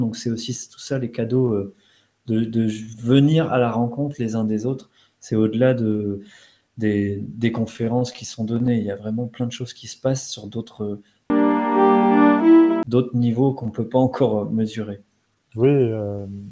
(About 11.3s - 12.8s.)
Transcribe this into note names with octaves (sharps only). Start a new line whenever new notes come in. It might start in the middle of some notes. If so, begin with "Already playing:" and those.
Already playing: G3 A#3 D4
G4
D4
E4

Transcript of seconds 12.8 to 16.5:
niveaux qu'on ne peut pas encore mesurer. Oui, euh,